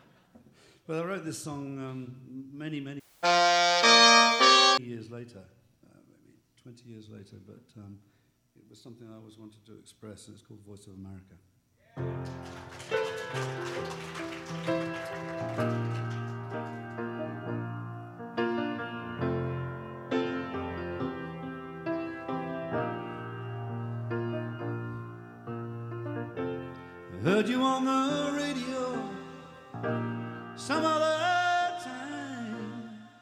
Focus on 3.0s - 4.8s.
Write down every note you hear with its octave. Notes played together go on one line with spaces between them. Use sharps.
F3
A#3 D5 D#5
C4 G4 C#5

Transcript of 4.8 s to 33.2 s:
years later, uh, maybe 20 years later, but um, it was something I always wanted to express, and it's called Voice of America. Heard you on the radio some other time